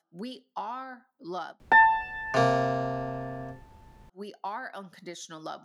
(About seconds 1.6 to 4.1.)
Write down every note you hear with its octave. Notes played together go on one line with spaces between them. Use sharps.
A5
C3 A#3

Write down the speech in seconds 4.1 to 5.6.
We are unconditional love.